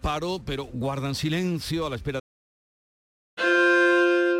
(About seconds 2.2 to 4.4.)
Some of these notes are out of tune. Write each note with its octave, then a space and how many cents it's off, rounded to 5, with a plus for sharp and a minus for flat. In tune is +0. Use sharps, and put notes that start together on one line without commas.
F4 +0 C5 +0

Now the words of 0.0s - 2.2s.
paro, pero guardan silencio a la espera